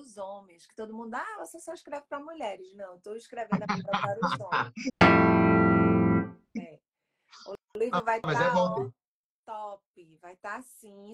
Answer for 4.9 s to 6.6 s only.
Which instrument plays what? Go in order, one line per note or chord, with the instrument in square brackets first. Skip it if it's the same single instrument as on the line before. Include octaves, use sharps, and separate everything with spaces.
[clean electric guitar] F2 A2 G3